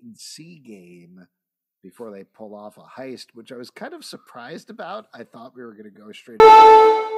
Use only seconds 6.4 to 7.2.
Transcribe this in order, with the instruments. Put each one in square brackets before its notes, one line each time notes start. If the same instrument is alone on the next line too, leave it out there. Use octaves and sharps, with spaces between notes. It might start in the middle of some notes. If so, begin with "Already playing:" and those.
Already playing: [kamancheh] A4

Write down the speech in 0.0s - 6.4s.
and see game before they pull off a heist, which I was kind of surprised about. I thought we were going to go straight